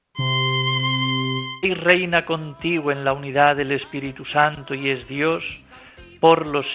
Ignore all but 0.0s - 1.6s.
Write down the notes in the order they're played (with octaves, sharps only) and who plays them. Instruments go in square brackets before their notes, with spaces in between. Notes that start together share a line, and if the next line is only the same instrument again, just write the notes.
[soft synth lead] C3 [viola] C6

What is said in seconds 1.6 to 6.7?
y reina contigo en la unidad del Espíritu Santo y es Dios por los